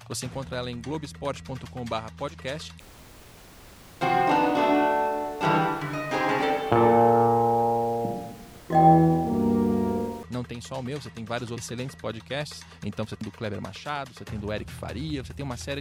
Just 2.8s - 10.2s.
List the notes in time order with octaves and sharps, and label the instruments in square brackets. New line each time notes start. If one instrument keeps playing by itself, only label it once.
[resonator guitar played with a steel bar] C3 F3 C4 F#4
B3 D4 D#4
A3 D4 F#4
D3 E3 G3 G#3 D4
D3
D#5
C4 D#4 G4 G#4 B4 C5
C3 G#3 C#4 B4 A5
A4 D5 G5
[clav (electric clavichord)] A#2 A4
[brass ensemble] E2 E3 [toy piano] F#4 D#5 G5
[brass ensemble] D2 G2 A#3